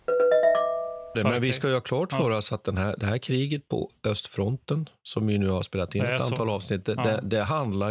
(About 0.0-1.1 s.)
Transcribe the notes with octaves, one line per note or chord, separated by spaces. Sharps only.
B4
B4
D#5
E5
D6